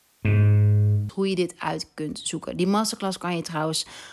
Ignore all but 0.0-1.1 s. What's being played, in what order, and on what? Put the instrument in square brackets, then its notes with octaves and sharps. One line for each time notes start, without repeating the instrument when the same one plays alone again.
[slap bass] G#2